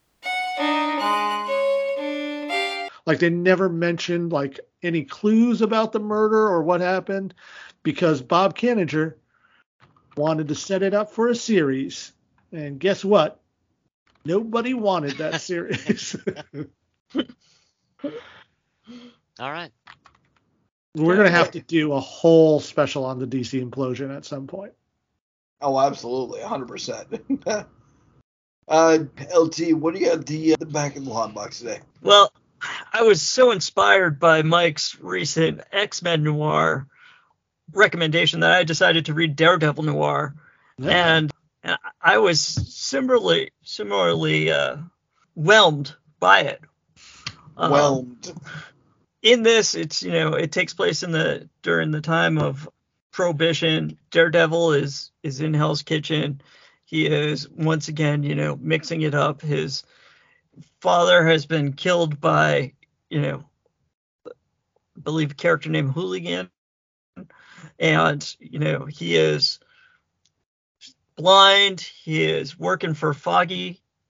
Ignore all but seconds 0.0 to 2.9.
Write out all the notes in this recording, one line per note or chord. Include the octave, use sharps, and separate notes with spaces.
F#5
D4 D#4
G#3 F#6
C#5
D4
G4 F5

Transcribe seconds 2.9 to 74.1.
Like they never mentioned like any clues about the murder or what happened because Bob Kanigher wanted to set it up for a series. And guess what? Nobody wanted that series. All right. We're gonna have to do a whole special on the DC implosion at some point. Oh, absolutely, 100. percent Uh, LT, what do you got the, uh, the back of the hot box today? Well, I was so inspired by Mike's recent X Men Noir recommendation that I decided to read Daredevil Noir, yeah. and, and I was similarly similarly uh, whelmed by it. Whelmed. Um, in this, it's you know it takes place in the during the time of prohibition. Daredevil is is in Hell's Kitchen. He is once again you know mixing it up. His father has been killed by you know I believe a character named Hooligan, and you know he is blind. He is working for Foggy